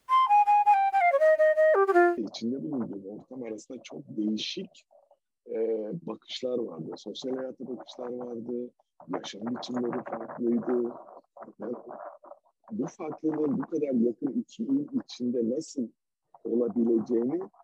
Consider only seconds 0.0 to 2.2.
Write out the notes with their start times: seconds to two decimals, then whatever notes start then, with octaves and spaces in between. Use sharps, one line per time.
0.10 C6
0.28 G#5
0.46 G#5
0.66 G#5
0.74 G5
0.93 G5
1.01 F5
1.12 C#5
1.20 D#5
1.38 D#5
1.56 D#5
1.75 G4
1.87 G4
1.93 F4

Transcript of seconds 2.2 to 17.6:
içinde bulunduğum ortam arasında çok değişik e, bakışlar vardı. Sosyal hayata bakışlar vardı. Yaşam biçimleri farklıydı. Yani bu farklılığın bu kadar yakın iki il içinde nasıl olabileceğini